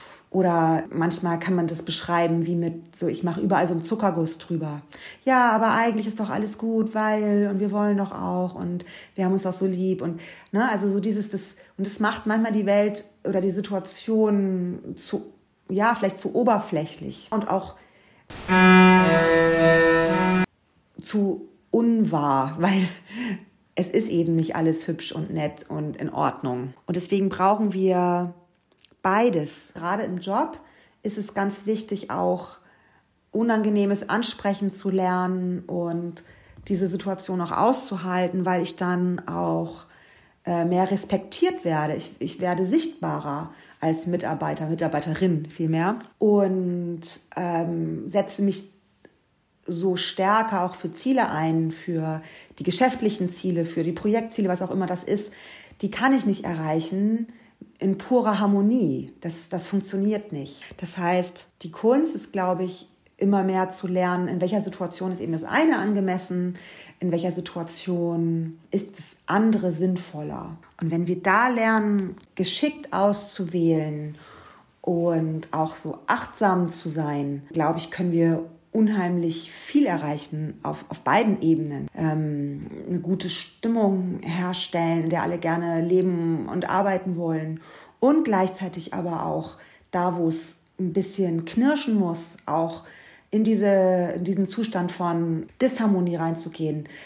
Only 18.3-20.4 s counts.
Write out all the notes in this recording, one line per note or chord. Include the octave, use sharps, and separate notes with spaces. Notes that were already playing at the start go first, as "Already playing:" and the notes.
F#3
E3
E3
F#3